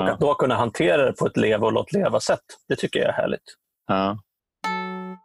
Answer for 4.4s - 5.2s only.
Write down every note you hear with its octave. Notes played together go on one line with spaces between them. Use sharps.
F#3 A4